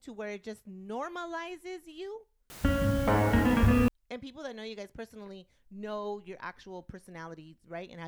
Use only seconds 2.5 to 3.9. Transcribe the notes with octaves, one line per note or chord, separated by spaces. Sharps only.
F#2 C#4
G#2
F#2
G#2
F#2 A#3
B3
A#3
G#2
B3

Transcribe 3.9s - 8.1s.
and people that know you guys personally know your actual personalities, right, and how